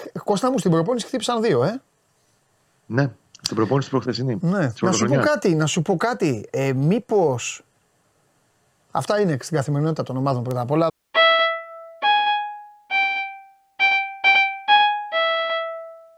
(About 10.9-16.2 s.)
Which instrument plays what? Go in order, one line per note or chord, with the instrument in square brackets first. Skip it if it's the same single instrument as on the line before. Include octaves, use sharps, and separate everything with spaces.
[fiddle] E5
G#5
G5
G5
G5
G#5
E5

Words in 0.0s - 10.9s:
Κώστα μου στην προπόνηση χτύπησαν δύο, ε. Ναι, στην προπόνηση προχθεσινή. Ναι. Να σου πω κάτι, να σου πω κάτι. Ε, Μήπω. Αυτά είναι στην καθημερινότητα των ομάδων πρώτα απ' όλα.